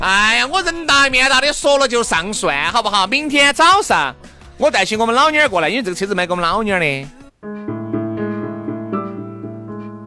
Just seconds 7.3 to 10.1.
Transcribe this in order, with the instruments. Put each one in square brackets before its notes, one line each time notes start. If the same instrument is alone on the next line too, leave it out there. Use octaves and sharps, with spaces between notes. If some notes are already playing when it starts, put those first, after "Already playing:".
[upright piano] G#3
A2
A2
G#3
A2
A2
G3 D6 E6
A2
A2
G#3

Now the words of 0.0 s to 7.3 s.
哎呀，我人大面大的说了就上算，好不好？明天早上我带起我们老妞儿过来，因为这个车子卖给我们老妞儿的。